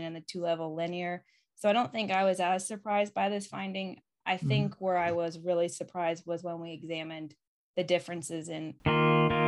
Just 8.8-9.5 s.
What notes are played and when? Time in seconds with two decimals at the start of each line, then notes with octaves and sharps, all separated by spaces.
8.86 D#3 A#3 F4
9.30 D#3 A#3 F4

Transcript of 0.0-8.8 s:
and the two level linear. So I don't think I was as surprised by this finding. I mm-hmm. think where I was really surprised was when we examined the differences in